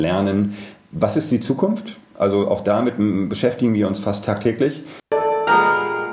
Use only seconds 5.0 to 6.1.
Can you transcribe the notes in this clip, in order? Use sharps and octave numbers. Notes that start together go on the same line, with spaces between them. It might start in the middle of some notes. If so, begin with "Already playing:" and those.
A4 D5
A#2 G3 G#3 B3 G4 A#5 F6